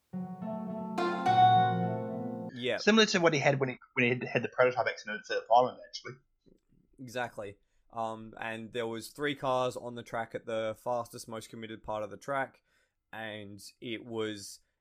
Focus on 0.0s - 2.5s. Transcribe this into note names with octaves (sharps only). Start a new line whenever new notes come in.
F#3
A3
A3
C4 F4 F5
A#2 F#4 F#5
F3
A3
B3